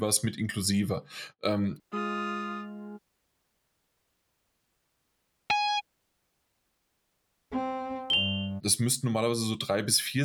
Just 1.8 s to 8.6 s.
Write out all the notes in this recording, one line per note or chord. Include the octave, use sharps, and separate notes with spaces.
G#3 F4 D#6
G#5
C4
G2 F7 G7